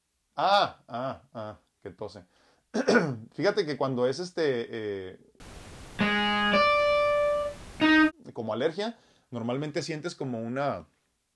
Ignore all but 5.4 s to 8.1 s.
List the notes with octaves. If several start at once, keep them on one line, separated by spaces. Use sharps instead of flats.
G#3
D5
D#4